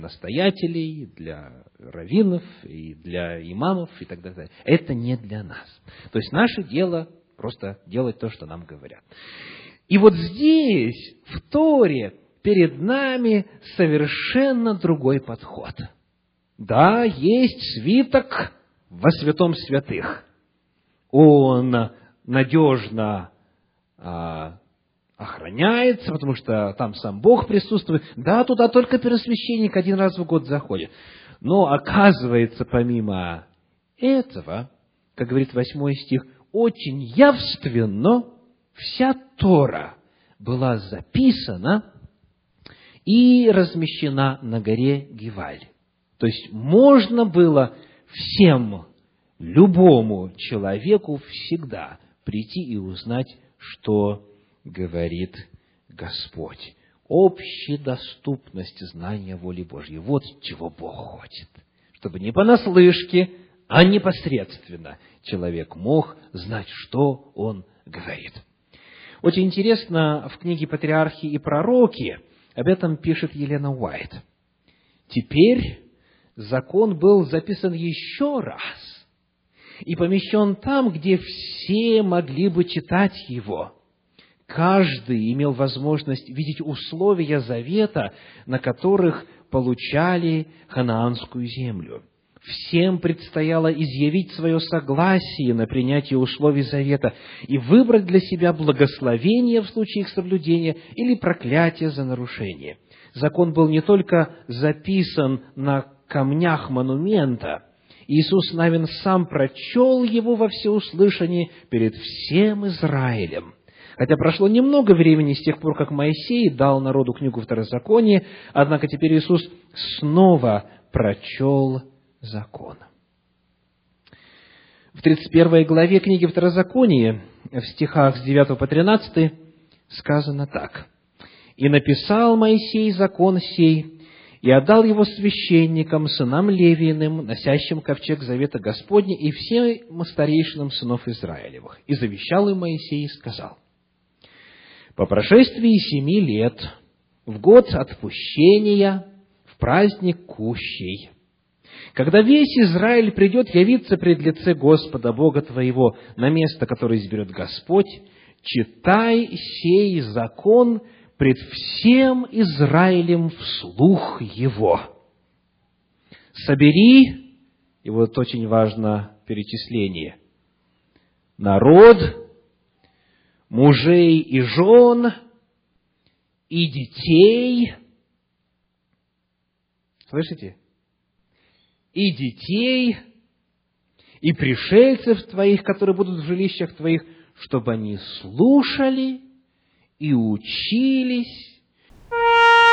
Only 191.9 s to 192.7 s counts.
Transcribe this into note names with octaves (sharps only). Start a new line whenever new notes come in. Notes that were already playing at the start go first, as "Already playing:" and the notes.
A#4